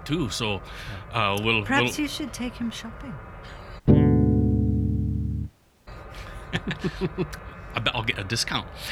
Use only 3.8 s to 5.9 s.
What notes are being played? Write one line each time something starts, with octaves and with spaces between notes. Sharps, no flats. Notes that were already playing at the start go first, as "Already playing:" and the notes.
D2 G#2 B2 D3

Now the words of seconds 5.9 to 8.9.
I bet I'll get a discount.